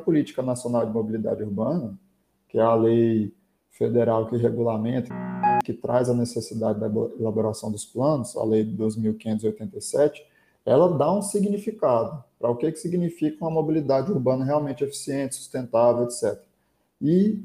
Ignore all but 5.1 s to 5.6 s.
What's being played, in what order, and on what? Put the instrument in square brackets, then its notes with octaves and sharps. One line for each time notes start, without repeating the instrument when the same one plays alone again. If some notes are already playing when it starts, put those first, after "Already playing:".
Already playing: [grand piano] B1 B2 G#3
[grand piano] B2 [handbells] G#5